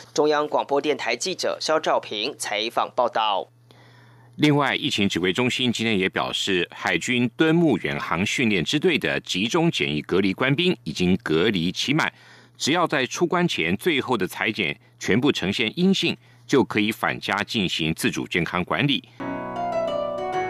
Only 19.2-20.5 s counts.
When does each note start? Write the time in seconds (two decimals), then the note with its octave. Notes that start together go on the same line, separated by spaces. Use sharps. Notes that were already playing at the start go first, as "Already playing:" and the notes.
Already playing: B2 F#3 C#4 E4
19.56 F5
19.72 E5
19.87 D5
20.18 F#4
20.32 A2 E3 F#4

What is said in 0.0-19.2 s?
中央广播电台记者肖兆平采访报道。另外，疫情指挥中心今天也表示，海军敦睦远航训练支队的集中检疫隔离官兵已经隔离期满，只要在出关前最后的裁剪全部呈现阴性，就可以返家进行自主健康管理。